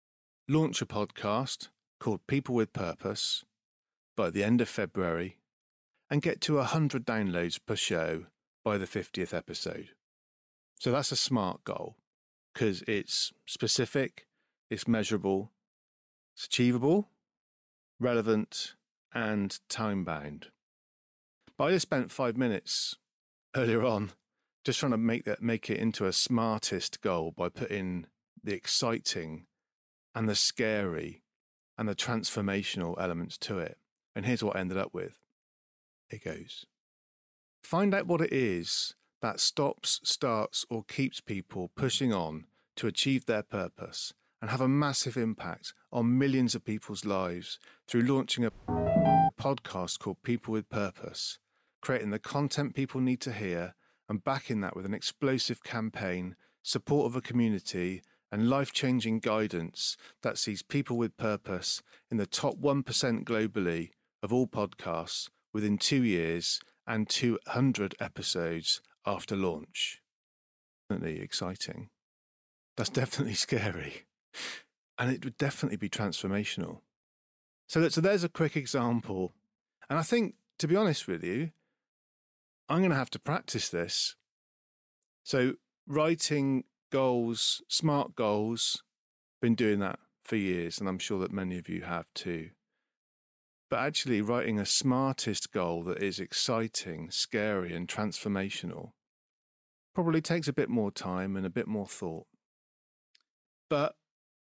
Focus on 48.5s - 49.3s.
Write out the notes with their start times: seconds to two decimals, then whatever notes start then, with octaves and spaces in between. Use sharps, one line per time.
48.68 E2
48.76 D#5
48.86 E5
48.96 C#3 E3
49.05 G5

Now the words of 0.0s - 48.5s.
Launch a podcast called People with Purpose by the end of February and get to 100 downloads per show by the 50th episode. So that's a smart goal because it's specific, it's measurable, it's achievable, relevant, and time bound. But I just spent five minutes earlier on just trying to make that make it into a smartest goal by putting the exciting and the scary and the transformational elements to it. And here's what I ended up with. It goes. Find out what it is that stops, starts, or keeps people pushing on to achieve their purpose and have a massive impact on millions of people's lives through launching a